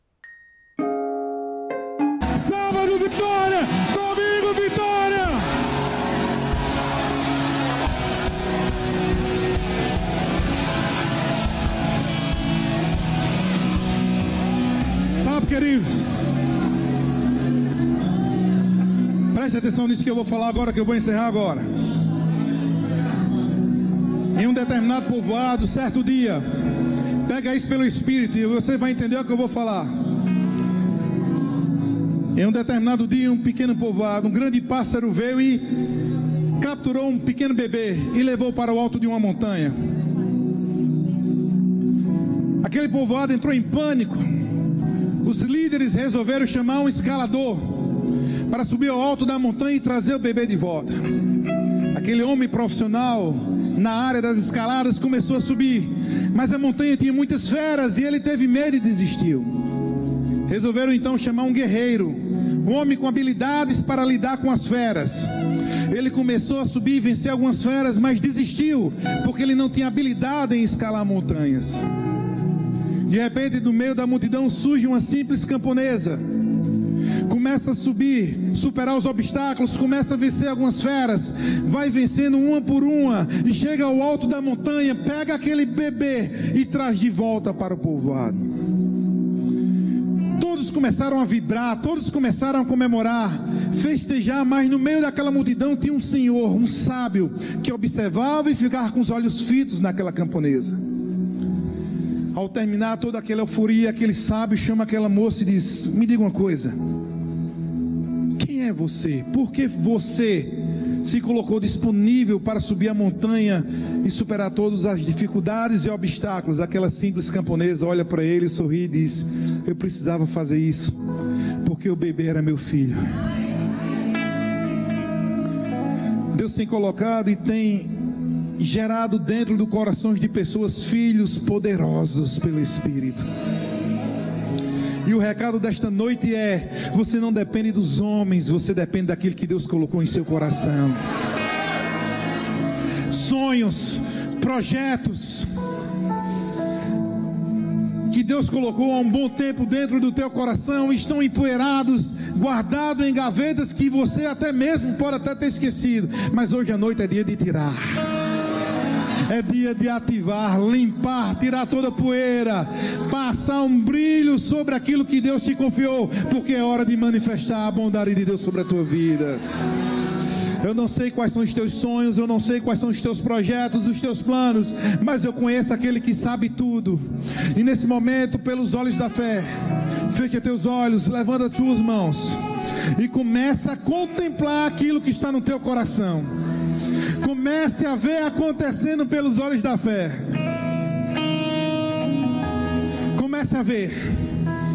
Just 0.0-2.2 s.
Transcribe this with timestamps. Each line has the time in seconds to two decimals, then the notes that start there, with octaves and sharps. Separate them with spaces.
0.24 A#6
0.79 C#4 D#4 G#4 F5
1.70 C5
1.99 D4 G#5